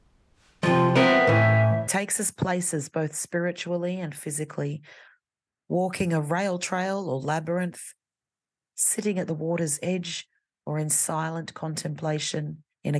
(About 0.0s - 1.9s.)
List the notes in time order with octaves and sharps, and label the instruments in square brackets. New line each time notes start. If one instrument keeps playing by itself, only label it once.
[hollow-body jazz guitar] C3 F3 [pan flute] F4
[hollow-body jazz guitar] B3 C4 A#4 [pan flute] E5
[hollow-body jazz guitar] A2 E3